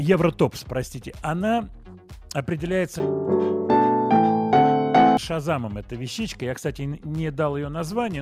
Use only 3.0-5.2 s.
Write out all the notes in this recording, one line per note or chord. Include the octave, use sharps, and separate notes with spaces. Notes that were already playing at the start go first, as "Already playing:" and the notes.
Already playing: F#2 D3 G3
G2 F#3 A3
B2 A3 D4 A5
A2 E3 A3 G5
D3 A3 C4 F#5
E3 A3 C4 F#5